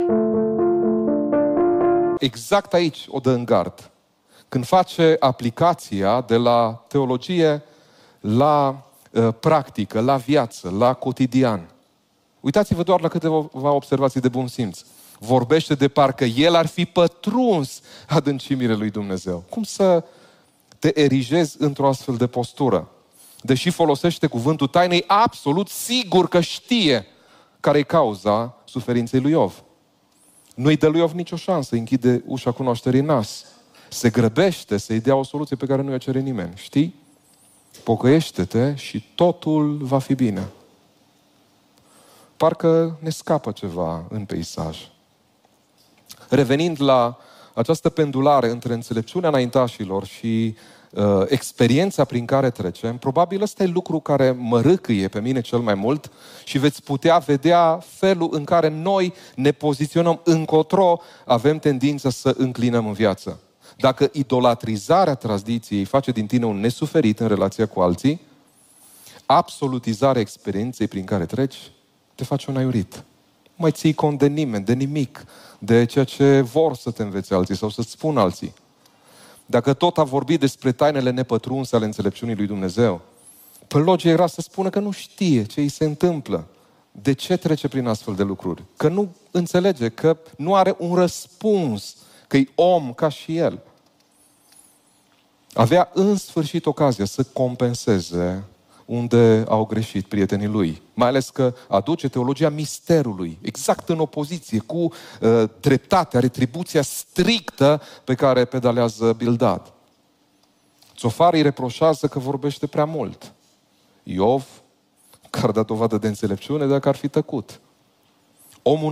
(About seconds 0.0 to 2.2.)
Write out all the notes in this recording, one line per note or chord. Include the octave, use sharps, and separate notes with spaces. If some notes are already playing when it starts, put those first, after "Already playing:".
Already playing: F4
A3
A3
F4
A3
D4
D4
F4
F4